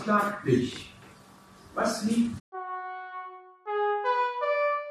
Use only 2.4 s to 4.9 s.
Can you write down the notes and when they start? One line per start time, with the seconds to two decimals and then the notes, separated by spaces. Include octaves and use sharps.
2.54 F#4
3.66 G#4
4.04 B4
4.42 D5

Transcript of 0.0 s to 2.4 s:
plagt dich? Was liegt